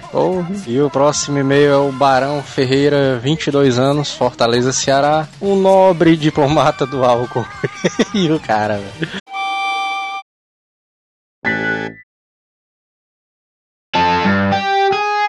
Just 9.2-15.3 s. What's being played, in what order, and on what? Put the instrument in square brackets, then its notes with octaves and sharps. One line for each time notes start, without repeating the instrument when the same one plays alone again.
[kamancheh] G5 D6
[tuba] A1 [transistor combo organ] G4 A4 G#5 [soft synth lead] F#6 [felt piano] A6 B6
[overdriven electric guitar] F3 A4
G2
G4
G#4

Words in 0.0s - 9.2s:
Porra. E o próximo e-mail é o Barão Ferreira, 22 anos, Fortaleza, Ceará. Um nobre diplomata do álcool. e o cara, velho.